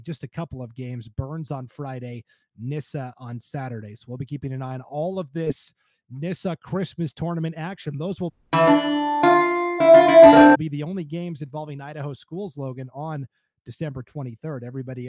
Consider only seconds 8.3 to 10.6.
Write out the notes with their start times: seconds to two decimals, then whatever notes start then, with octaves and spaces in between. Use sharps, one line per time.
8.53 E3
8.67 D4
9.23 F4
9.80 E4
9.94 F4
10.08 E4
10.23 D4
10.33 A#3
10.36 C4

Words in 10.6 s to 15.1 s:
be the only games involving idaho schools logan on december 23rd everybody